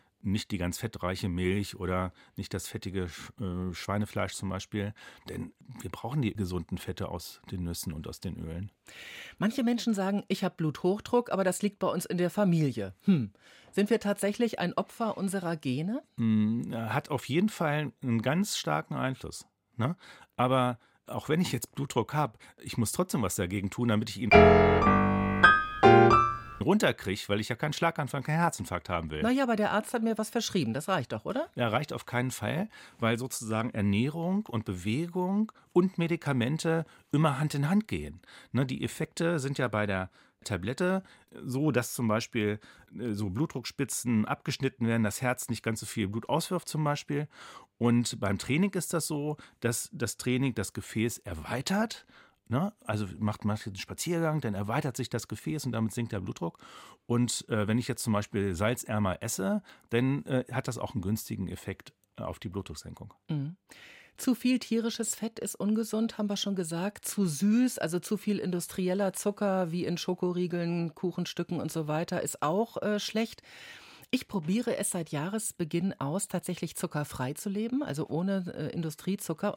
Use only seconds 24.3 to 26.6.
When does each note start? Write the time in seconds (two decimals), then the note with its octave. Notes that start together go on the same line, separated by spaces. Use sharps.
24.31 F1 G#4 E5 F5 D7
24.82 G1 D6
25.43 D#6 G6 G#6
25.83 A#2 G#3 F4 G4
26.10 D6 E6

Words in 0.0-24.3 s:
nicht die ganz fettreiche Milch oder nicht das fettige äh, Schweinefleisch zum Beispiel. Denn wir brauchen die gesunden Fette aus den Nüssen und aus den Ölen. Manche Menschen sagen, ich habe Bluthochdruck, aber das liegt bei uns in der Familie. Hm. Sind wir tatsächlich ein Opfer unserer Gene? Hm, hat auf jeden Fall einen ganz starken Einfluss. Ne? Aber auch wenn ich jetzt Blutdruck habe, ich muss trotzdem was dagegen tun, damit ich ihn